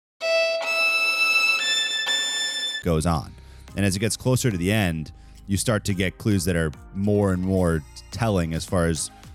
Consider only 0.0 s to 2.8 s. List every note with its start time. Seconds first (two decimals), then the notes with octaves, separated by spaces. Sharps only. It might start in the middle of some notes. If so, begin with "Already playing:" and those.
0.22 E5
0.64 E6
1.62 A6
2.07 A6